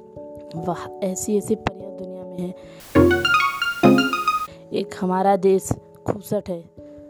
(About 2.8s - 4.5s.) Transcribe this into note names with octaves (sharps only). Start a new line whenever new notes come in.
F2 C3 D#3 A#3 F4 C#5
F#5
F6
D#6
C#6
F6
C#3 G#3 C4 F4 D#6
F6
D#6
D#6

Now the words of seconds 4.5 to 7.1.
एक हमारा देश खूबसट है।